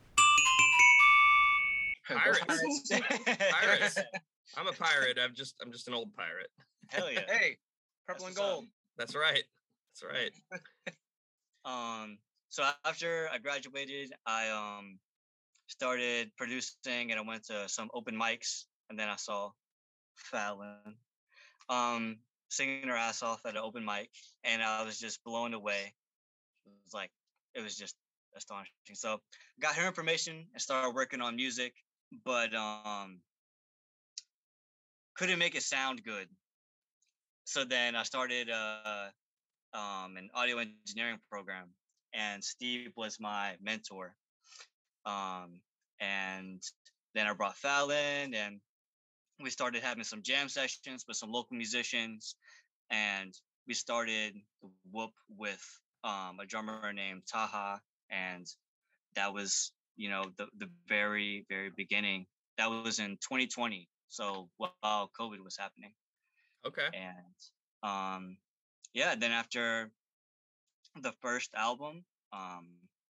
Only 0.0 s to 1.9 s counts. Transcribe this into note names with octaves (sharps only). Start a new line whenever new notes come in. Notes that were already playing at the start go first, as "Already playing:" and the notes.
D6 E7 F#7
D#7 F7
C6
D7 E7
B5
C#7 D#7
D6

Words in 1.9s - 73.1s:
Pirates. Pirates. I'm a pirate. I'm just I'm just an old pirate. Hell yeah. hey, purple and what's up. gold. That's right. That's right. Um, so after I graduated, I um started producing and I went to some open mics and then I saw Fallon um singing her ass off at an open mic and I was just blown away. It was like it was just astonishing. So got her information and started working on music, but um couldn't make it sound good. So then I started uh um an audio engineering program and Steve was my mentor. Um, and then I brought Fallon and we started having some jam sessions with some local musicians. And we started Whoop with um, a drummer named Taha. And that was, you know, the, the very, very beginning. That was in 2020. So while COVID was happening. Okay. And um, yeah, then after the first album, um,